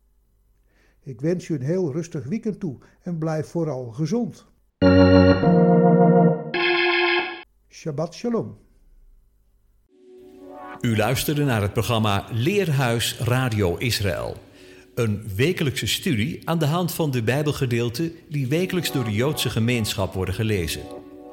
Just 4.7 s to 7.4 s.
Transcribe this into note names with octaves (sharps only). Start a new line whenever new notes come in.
F#2 F#3 C#4 A#4 F6
D#3 F3 A#3
F4 F#5 G#5 A5 C6 G#6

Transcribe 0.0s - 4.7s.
Ik wens u een heel rustig weekend toe en blijf vooral gezond.